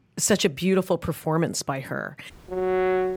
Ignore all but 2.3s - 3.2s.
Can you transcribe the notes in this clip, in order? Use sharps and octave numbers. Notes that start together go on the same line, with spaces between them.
F#3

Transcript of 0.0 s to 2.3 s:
such a beautiful performance by her.